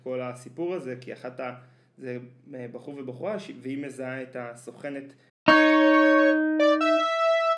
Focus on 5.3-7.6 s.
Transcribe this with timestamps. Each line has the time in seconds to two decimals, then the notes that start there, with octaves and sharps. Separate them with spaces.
5.48 D#4 C#5
6.60 D5
6.81 E5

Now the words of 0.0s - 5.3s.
כל הסיפור הזה, כי אחת ה... זה אה, בחור ובחורה, והיא מזהה את הסוכנת,